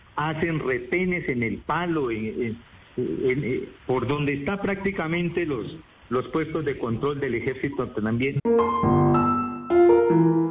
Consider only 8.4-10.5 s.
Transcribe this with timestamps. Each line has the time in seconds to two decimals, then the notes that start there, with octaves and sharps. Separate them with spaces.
8.45 A#3
8.59 C6
8.83 G1
9.14 E6
9.70 F4
9.89 A#4
10.10 E3